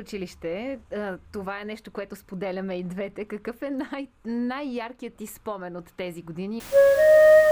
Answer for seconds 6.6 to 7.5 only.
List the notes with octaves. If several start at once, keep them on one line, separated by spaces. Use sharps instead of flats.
C#5
D#5